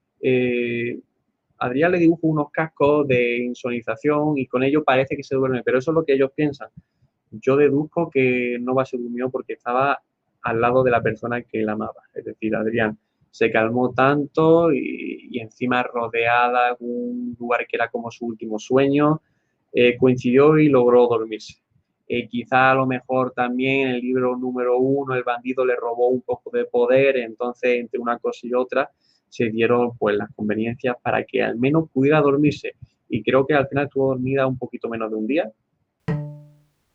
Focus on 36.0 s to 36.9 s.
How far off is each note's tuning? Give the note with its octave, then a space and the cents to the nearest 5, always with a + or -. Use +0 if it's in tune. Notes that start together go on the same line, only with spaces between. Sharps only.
D3 +10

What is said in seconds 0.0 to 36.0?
Eh, Adrián le dibuja unos cascos de insonización y con ello parece que se duerme, pero eso es lo que ellos piensan. Yo deduzco que Nova se durmió porque estaba al lado de la persona que él amaba, es decir, Adrián se calmó tanto y, y encima rodeada de un lugar que era como su último sueño, eh, coincidió y logró dormirse. Eh, quizá a lo mejor también el libro número uno el bandido le robó un poco de poder, entonces entre una cosa y otra se dieron pues las conveniencias para que al menos pudiera dormirse. Y creo que al final estuvo dormida un poquito menos de un día,